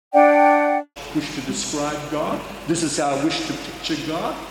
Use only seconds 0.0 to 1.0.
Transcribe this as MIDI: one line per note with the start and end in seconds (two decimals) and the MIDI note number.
0.13 0.77 62
0.13 0.77 74
0.13 0.77 78
0.13 0.77 79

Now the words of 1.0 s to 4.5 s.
wish to describe God. This is how I wish to picture God.